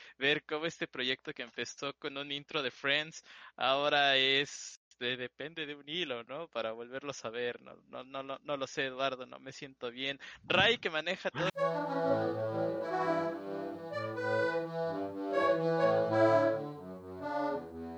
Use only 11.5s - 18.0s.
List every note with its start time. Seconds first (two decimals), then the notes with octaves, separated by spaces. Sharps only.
11.57 E3 C#5
11.73 D4
11.81 E3
11.88 C#4
12.04 A2 C#4
12.20 B3
12.27 A2
12.36 A3
12.51 E3 G3
12.67 G3
12.74 E3
12.82 E4
12.90 F#4
12.97 G2 E4
13.21 G2
13.45 E3
13.68 E3
13.91 A2 D5
14.15 A2 B4
14.38 E3
14.62 E3
14.86 G2
15.09 G2
15.32 E3 C#5
15.56 E3
15.79 A2 C#5
16.03 A2
16.11 E4
16.26 D3
16.49 D3
16.74 F#2
16.97 F#2
17.20 C#3 D4
17.45 E2
17.68 E2